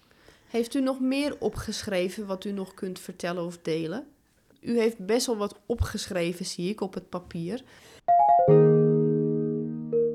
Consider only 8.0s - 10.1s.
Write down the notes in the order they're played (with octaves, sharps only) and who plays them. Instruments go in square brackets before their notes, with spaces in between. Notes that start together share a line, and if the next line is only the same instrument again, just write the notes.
[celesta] F5
G#5
F5
C5
[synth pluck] D#3 A#3 D#4 [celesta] G#4
[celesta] A#4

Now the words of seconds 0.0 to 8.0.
Heeft u nog meer opgeschreven wat u nog kunt vertellen of delen? U heeft best wel wat opgeschreven, zie ik, op het papier.